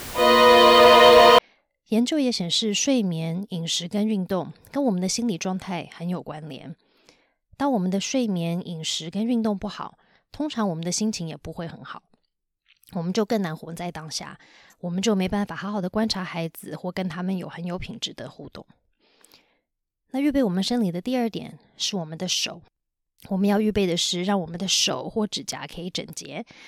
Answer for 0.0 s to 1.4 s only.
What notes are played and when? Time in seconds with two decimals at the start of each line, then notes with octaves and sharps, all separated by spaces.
0.18 A#3 F4 B4 D#5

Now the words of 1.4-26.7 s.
研究也显示，睡眠、饮食跟运动跟我们的心理状态很有关联。当我们的睡眠、饮食跟运动不好，通常我们的心情也不会很好，我们就更难活在当下，我们就没办法好好的观察孩子或跟他们有很有品质的互动。那预备我们生理的第二点是我们的手，我们要预备的是让我们的手或指甲可以整洁，